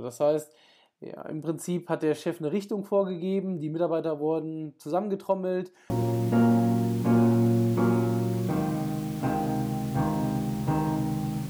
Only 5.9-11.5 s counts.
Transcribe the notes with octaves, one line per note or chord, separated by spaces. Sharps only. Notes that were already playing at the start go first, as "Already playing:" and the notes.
Already playing: A#2 F#3 A#3 C#4
A#2 F#3 A#3 C#4
A#2 F#3 A#3 C#4
A#2 F#3 A#3 C#4
C#2 C3 D#3
C#2 C3 D#3
C#2 C3 D#3
C#2 C3 D#3